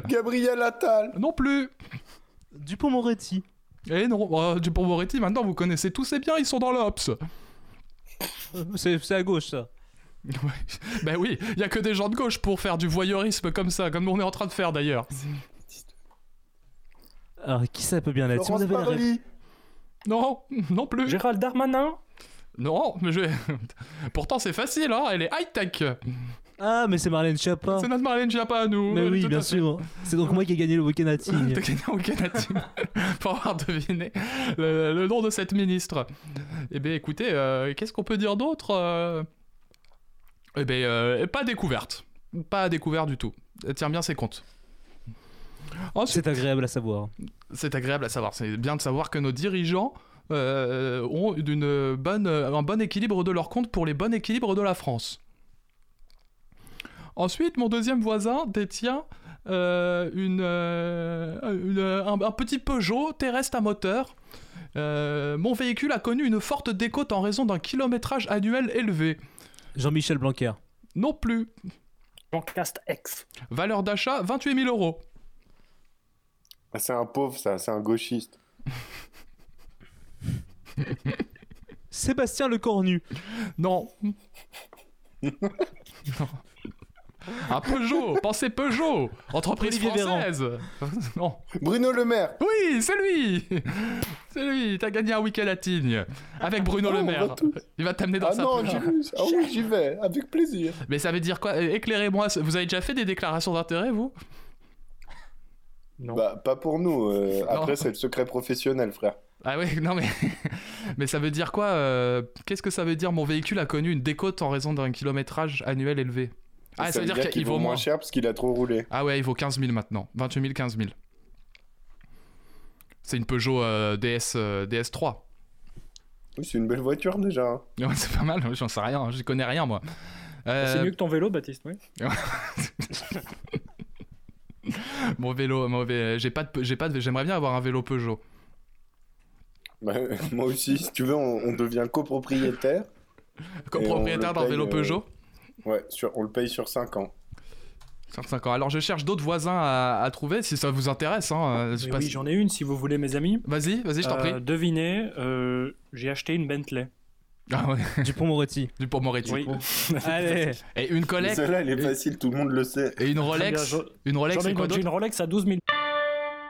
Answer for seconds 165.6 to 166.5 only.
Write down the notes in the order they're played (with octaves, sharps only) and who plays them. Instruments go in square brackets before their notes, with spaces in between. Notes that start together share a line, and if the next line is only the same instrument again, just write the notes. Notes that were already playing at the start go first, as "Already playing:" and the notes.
[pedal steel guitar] D4 D5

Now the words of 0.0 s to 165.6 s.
Gabriel Attal. Non plus. Dupont-Moretti. Eh non, oh, Dupont-Moretti, maintenant vous connaissez tous ces biens, ils sont dans l'Obs. Euh, C'est à gauche ça. Ben oui, il y a que des gens de gauche pour faire du voyeurisme comme ça, comme on est en train de faire d'ailleurs. Alors qui ça peut bien être Si vous Florence avez la ré- Parly. Non, non plus. Gérald Darmanin? Non, mais je... Pourtant c'est facile, hein, elle est high-tech. Ah, mais c'est Marlène Schiappa. C'est notre Marlène Schiappa à nous. Mais oui, bien sûr. C'est donc moi qui ai gagné le week-end. T'as gagné au Canada pour avoir deviné le, le nom de cette ministre. Eh bien écoutez, euh, qu'est-ce qu'on peut dire d'autre euh? Eh bien, euh, pas découverte. Pas découverte du tout. Elle tient bien ses comptes. C'est agréable à savoir. C'est agréable à savoir. C'est bien de savoir que nos dirigeants ont d'une bonne, un bon équilibre de leur compte pour les bons équilibres de la France. Ensuite, mon deuxième voisin détient euh, une, euh, une- un, un petit Peugeot terrestre à moteur. Euh, mon véhicule a connu une forte décote en raison d'un kilométrage annuel élevé. Jean-Michel Blanquer. Non plus. Jean-Cast X. Valeur d'achat 28 000 euros. Ah, c'est un pauvre, ça, c'est un gauchiste. Sébastien Lecornu. Non. non. Un Peugeot, pensez Peugeot, entreprise Olivier Véran. française. non. Bruno Le Maire. Oui, c'est lui. C'est lui. T'as gagné un week-end à Tignes avec Bruno Oh, Le on Maire. va Il va t'amener dans Ah sa non, ah oui, j'y vais, avec plaisir. Mais ça veut dire quoi? Éclairez-moi. Vous avez déjà fait des déclarations d'intérêt, vous? Bah, pas pour nous. euh, après, Non. c'est le secret professionnel, frère. Ah oui, non mais mais ça veut dire quoi euh, Qu'est-ce que ça veut dire Mon véhicule a connu une décote en raison d'un kilométrage annuel élevé? Ah, ça, veut dire, qu'il vaut moins cher parce qu'il a trop roulé. Ah ouais, il vaut 15 000 maintenant. 28 000, 15 000. C'est une Peugeot euh, DS, euh, DS3. Oui, c'est une belle voiture déjà. hein. Ouais, c'est pas mal, j'en sais rien, j'y connais rien moi. Euh, C'est mieux que ton vélo, Baptiste, oui. Mon vélo, mon vé- j'ai pas de, j'ai pas de, j'aimerais bien avoir un vélo Peugeot. Bah, moi aussi, si tu veux, on, on devient copropriétaire. Copropriétaire d'un vélo euh, Peugeot Ouais, sur, on le paye sur 5 ans. Sur 5 ans. Alors je cherche d'autres voisins à, à trouver si ça vous intéresse. Hein. euh, je oui, si- j'en ai une si vous voulez, mes amis. Vas-y, vas-y, je t'en Euh, prie. Devinez, euh, j'ai acheté une Bentley. Ah ouais. Dupont Moretti. Dupont Moretti. Oui. Allez. Et une Collect Celle-là, elle est facile, tout le monde le sait. et une Rolex. bien, je- Une Rolex, c'est une quoi autre, j'ai d'autre une Rolex à 12 000